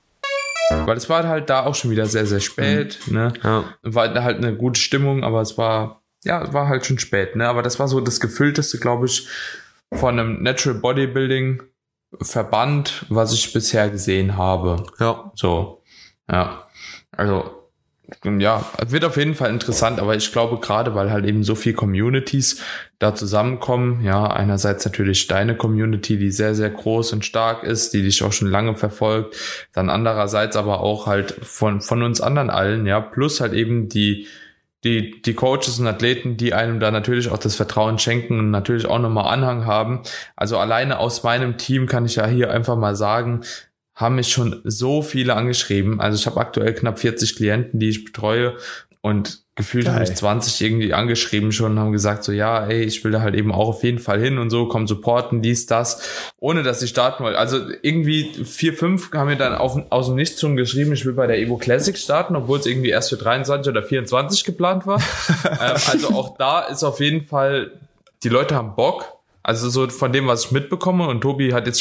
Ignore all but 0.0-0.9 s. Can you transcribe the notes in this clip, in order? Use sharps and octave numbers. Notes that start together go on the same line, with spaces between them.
C#5
D7
E5
D#2